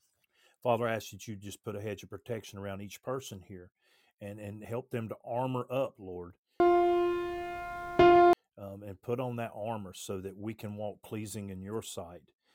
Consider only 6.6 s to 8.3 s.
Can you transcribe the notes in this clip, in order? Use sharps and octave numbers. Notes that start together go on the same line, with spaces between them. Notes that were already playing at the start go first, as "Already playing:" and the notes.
Already playing: F4
F4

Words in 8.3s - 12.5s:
um, and put on that armor so that we can walk pleasing in your sight.